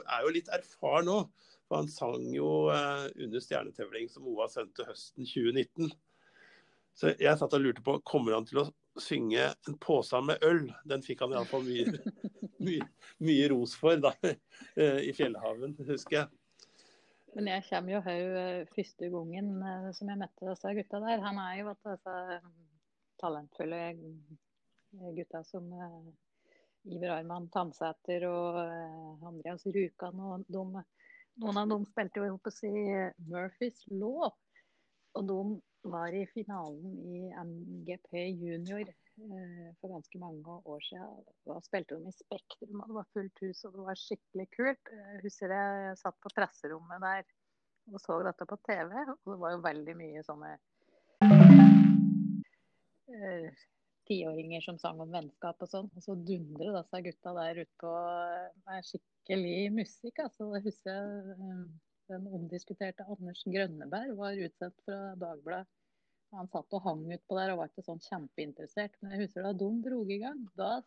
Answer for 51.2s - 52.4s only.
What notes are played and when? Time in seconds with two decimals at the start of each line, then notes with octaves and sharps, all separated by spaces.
51.22 G#3
51.31 D#3
51.40 F#3
51.49 C#4
51.59 G#3